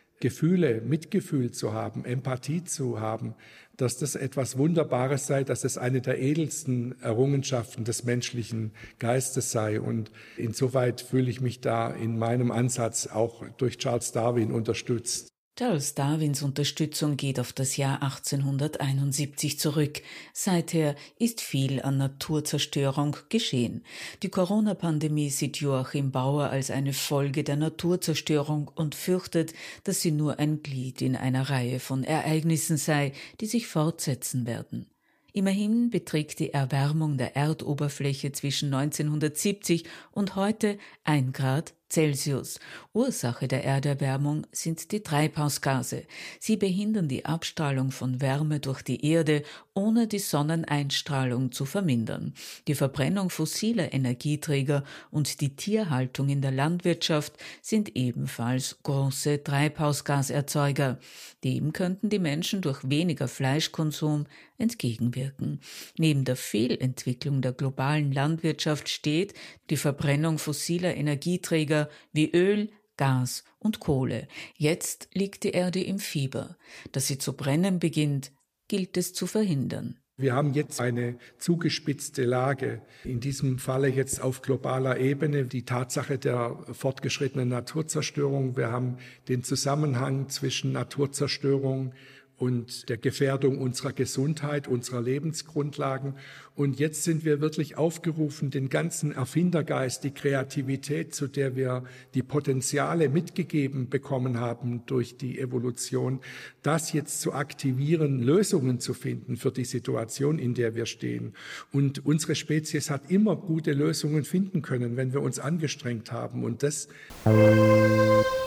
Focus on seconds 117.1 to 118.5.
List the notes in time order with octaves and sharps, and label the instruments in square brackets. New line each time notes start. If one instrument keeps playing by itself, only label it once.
[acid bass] A2 [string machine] C5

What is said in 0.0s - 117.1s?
Gefühle, Mitgefühl zu haben, Empathie zu haben, dass das etwas Wunderbares sei, dass es eine der edelsten Errungenschaften des menschlichen Geistes sei. Und insoweit fühle ich mich da in meinem Ansatz auch durch Charles Darwin unterstützt. Charles Darwins Unterstützung geht auf das Jahr 1871 zurück. Seither ist viel an Naturzerstörung geschehen. Die Corona-Pandemie sieht Joachim Bauer als eine Folge der Naturzerstörung und fürchtet, dass sie nur ein Glied in einer Reihe von Ereignissen sei, die sich fortsetzen werden. Immerhin beträgt die Erwärmung der Erdoberfläche zwischen 1970 und heute ein Grad Celsius. Ursache der Erderwärmung sind die Treibhausgase. Sie behindern die Abstrahlung von Wärme durch die Erde, ohne die Sonneneinstrahlung zu vermindern. Die Verbrennung fossiler Energieträger und die Tierhaltung in der Landwirtschaft sind ebenfalls große Treibhausgaserzeuger. Dem könnten die Menschen durch weniger Fleischkonsum entgegenwirken. Neben der Fehlentwicklung der globalen Landwirtschaft steht die Verbrennung fossiler Energieträger wie Öl, Gas und Kohle. Jetzt liegt die Erde im Fieber. Dass sie zu brennen beginnt, gilt es zu verhindern. Wir haben jetzt eine zugespitzte Lage, in diesem Falle jetzt auf globaler Ebene, die Tatsache der fortgeschrittenen Naturzerstörung. Wir haben den Zusammenhang zwischen Naturzerstörung und der Gefährdung unserer Gesundheit, unserer Lebensgrundlagen. Und jetzt sind wir wirklich aufgerufen, den ganzen Erfindergeist, die Kreativität, zu der wir die Potenziale mitgegeben bekommen haben durch die Evolution, das jetzt zu aktivieren, Lösungen zu finden für die Situation, in der wir stehen. Und unsere Spezies hat immer gute Lösungen finden können, wenn wir uns angestrengt haben. Und das